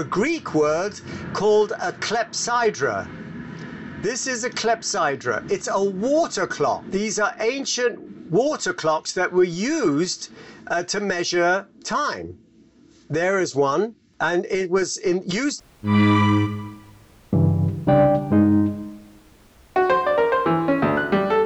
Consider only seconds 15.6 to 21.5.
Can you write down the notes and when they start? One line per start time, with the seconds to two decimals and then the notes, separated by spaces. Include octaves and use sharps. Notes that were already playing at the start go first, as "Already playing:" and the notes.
15.82 G#2 B5 D6
17.33 G2 C#3 E3
17.87 C2 C#3 G3 D4 D5 G5
18.31 G2 G#3 D#4
19.76 F#4
19.90 C5
20.06 D5
20.18 A#4
20.32 C5
20.46 E3
20.68 C#4
20.82 D2
20.97 F#6
21.12 G3
21.30 A4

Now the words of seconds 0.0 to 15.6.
Greek word called a clepsydra. This is a clepsydra. It's a water clock. These are ancient water clocks that were used uh, to measure time. There is one. And it was in, used